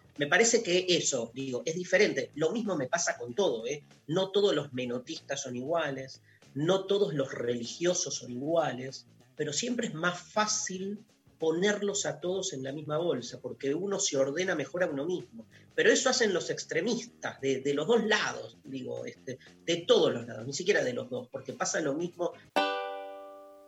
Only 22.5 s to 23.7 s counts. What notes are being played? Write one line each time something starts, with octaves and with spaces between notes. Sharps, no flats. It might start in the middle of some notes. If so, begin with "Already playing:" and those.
D4 G4 B4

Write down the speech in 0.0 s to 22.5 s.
Me parece que eso, digo, es diferente. Lo mismo me pasa con todo, ¿eh? No todos los menotistas son iguales, no todos los religiosos son iguales, pero siempre es más fácil ponerlos a todos en la misma bolsa, porque uno se ordena mejor a uno mismo. Pero eso hacen los extremistas, de, los dos lados, digo, este, de todos los lados, ni siquiera de los dos, porque pasa lo mismo,